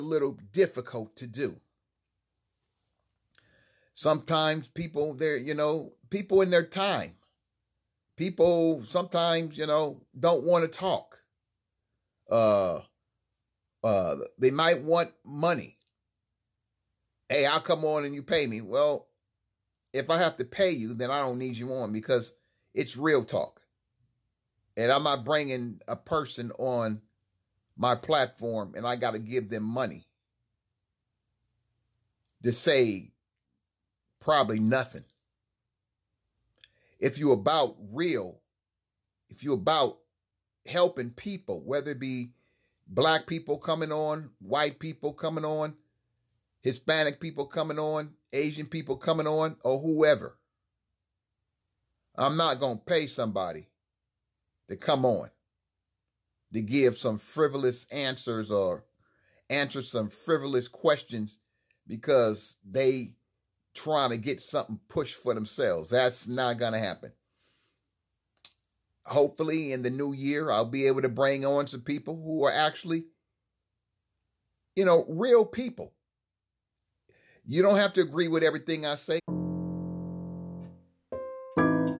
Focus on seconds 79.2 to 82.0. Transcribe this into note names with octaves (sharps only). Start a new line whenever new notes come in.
F1
C5
A1 C4 D#4 B4 D6 G#6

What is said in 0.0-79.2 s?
little difficult to do. Sometimes people, they're, you know, people in their time. People sometimes, you know, don't want to talk. Uh, uh, they might want money. Hey, I'll come on and you pay me. Well, if I have to pay you, then I don't need you on because it's real talk. And I'm not bringing a person on my platform and I got to give them money to say probably nothing. If you're about real, if you're about helping people, whether it be black people coming on, white people coming on, Hispanic people coming on, Asian people coming on, or whoever. I'm not going to pay somebody to come on to give some frivolous answers or answer some frivolous questions because they trying to get something pushed for themselves. That's not going to happen. Hopefully in the new year, I'll be able to bring on some people who are actually, you know, real people you don't have to agree with everything I say